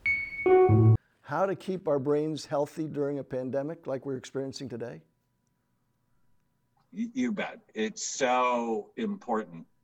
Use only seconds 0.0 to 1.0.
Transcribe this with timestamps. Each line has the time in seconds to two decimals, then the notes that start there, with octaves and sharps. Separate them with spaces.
0.06 C#7
0.46 F#4
0.69 A2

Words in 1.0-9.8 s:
how to keep our brains healthy during a pandemic like we're experiencing today? You bet. It's so important.